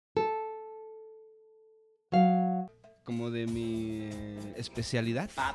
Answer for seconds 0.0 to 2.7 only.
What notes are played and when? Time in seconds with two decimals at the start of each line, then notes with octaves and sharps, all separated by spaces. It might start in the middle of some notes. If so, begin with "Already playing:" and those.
0.17 A4
2.12 F#3 F5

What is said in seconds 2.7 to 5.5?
como de mi eh, especialidad.